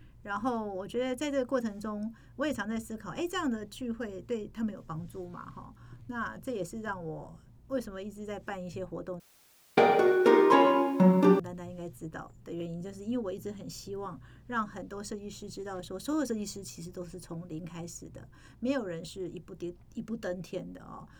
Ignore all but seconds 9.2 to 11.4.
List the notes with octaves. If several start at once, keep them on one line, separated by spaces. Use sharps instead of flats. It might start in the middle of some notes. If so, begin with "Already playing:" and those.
G#4 A#4 D5 D#5 F#5 G5
F#4
D#4 F4 G4 A#4
C#4 F4 C#5 G#5 B5 C6
F#3
D4 G4